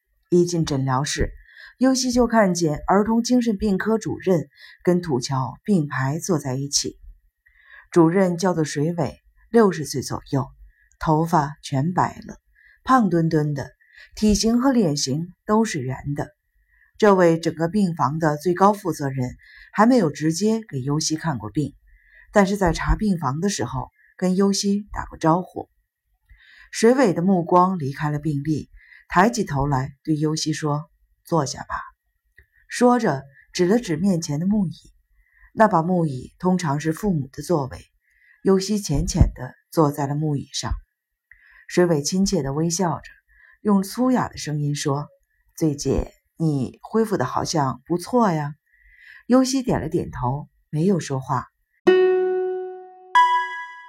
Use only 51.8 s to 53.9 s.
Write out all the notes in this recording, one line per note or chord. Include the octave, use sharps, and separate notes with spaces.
F#4
B5 G#6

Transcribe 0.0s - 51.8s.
一进诊疗室，尤西就看见儿童精神病科主任跟土桥并排坐在一起。主任叫做水尾，六十岁左右，头发全白了，胖墩墩的。体型和脸型都是圆的。这位整个病房的最高负责人还没有直接给尤西看过病，但是在查病房的时候跟尤西打过招呼。水尾的目光离开了病历，抬起头来对尤西说：“坐下吧。”说着指了指面前的木椅，那把木椅通常是父母的座位。尤西浅浅地坐在了木椅上，水尾亲切地微笑着。用粗哑的声音说：“最近你恢复的好像不错呀。”尤西点了点头，没有说话。